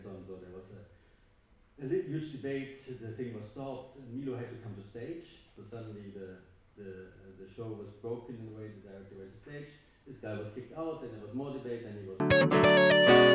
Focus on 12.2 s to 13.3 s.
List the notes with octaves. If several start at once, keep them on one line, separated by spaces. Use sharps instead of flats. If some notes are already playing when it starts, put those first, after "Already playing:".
Already playing: D3 F#3 A3
C#5
D3 F#3 A3
D5
C#5
D5
B2 G#3 C#4 F#4